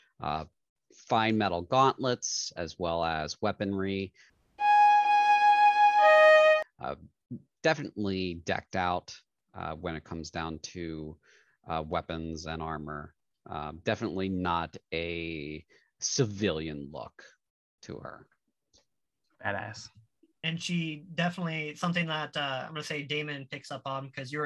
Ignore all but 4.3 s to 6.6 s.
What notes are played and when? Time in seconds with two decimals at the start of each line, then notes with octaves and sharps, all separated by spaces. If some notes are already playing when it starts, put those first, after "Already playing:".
4.61 G#5
5.08 G#5
6.00 D#5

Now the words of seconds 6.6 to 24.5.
Uh, definitely decked out uh, when it comes down to uh, weapons and armor. Uh, definitely not a civilian look to her. badass. And she definitely something that uh, I'm gonna say Damon picks up on because you're